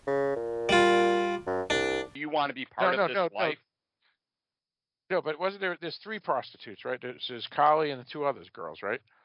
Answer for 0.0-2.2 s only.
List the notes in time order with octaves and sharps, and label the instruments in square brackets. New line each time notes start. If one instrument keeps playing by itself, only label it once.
[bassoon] C#3
A#2
[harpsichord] G3 F4
[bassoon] F#2
[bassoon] C2 [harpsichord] D4